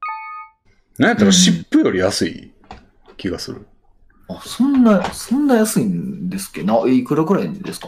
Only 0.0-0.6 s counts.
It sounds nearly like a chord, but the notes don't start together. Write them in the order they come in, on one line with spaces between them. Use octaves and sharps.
D#6 C#7 A5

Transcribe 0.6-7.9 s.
なんやったら湿布より安い気がする。あ、そんな、そんな安いんですっけな、いくらくらいですか？